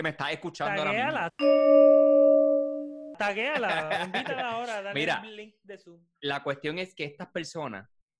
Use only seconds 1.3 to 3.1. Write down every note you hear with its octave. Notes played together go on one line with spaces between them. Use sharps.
D4 C#5 D#5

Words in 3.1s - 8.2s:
Taguéala, taguéala, invítala ahora, dale Mira. el link de Zoom. La cuestión es que estas personas,